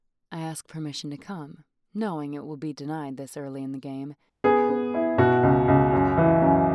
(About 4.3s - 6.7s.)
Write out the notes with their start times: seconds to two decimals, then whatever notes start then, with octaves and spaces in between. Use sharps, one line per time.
4.44 B3 G#4
4.69 B3
4.94 E4
5.18 B2 F#4
5.43 C#2
5.68 C#2
5.92 F#2
6.18 E3
6.42 F#2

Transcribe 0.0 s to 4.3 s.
I ask permission to come, knowing it will be denied this early in the game,